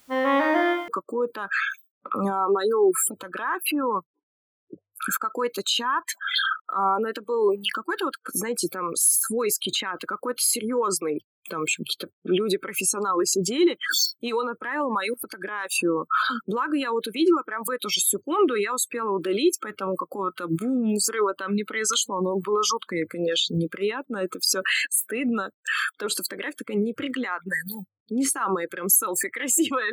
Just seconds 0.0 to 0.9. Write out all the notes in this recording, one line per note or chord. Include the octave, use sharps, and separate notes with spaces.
C4
C#4
D#4
F4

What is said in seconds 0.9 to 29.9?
какую-то а, мою фотографию в какой-то чат, а, но это был не какой-то вот, знаете, там свойский чат, а какой-то серьезный. Там, в общем, какие-то люди-профессионалы сидели, и он отправил мою фотографию. Благо, я вот увидела прям в эту же секунду, я успела удалить, поэтому какого-то бум, взрыва там не произошло. Но было жутко и, конечно, неприятно, это все стыдно, потому что фотография такая неприглядная, ну, не самая прям селфи красивая,